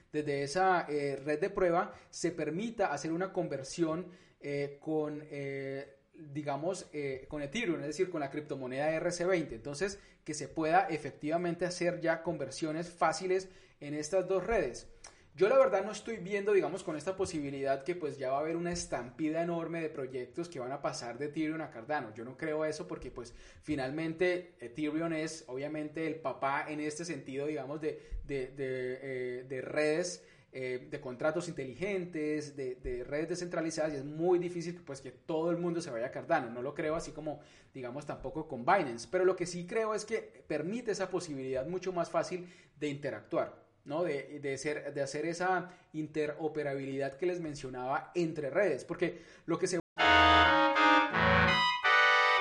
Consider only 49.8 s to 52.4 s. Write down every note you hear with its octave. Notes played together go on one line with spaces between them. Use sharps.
E2 D#4 G#4 A4 F5 F#5
C#4 D#4
D4 D#4 G#4 C5 F5
E2 A2 F#3
B5 C6 D#6
G4 A4 B4 D5 D#5 F#5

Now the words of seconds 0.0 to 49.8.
desde esa eh, red de prueba, se permita hacer una conversión eh, con digamos, eh, con Ethereum, es decir, con la criptomoneda RC20. Entonces, que se pueda efectivamente hacer ya conversiones fáciles en estas dos redes. Yo la verdad no estoy viendo, digamos, con esta posibilidad que pues ya va a haber una estampida enorme de proyectos que van a pasar de Ethereum a Cardano. Yo no creo eso porque pues finalmente Ethereum es obviamente el papá en este sentido, digamos, de, de, de, eh, redes eh, de contratos inteligentes, de, redes descentralizadas y es muy difícil pues, que todo el mundo se vaya a Cardano. No lo creo así como, digamos, tampoco con Binance. Pero lo que sí creo es que permite esa posibilidad mucho más fácil de interactuar. De, ser, de hacer esa interoperabilidad que les mencionaba entre redes, porque lo que se